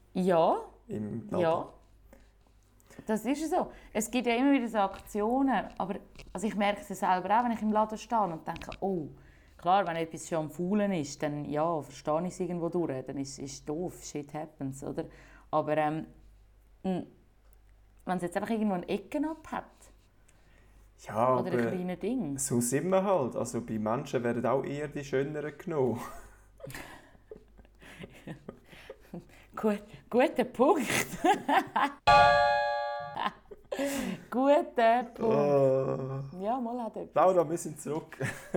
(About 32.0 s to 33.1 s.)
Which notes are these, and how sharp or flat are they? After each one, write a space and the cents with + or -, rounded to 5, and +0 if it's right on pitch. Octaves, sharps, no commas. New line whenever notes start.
D5 -15 F5 +30 G#5 +0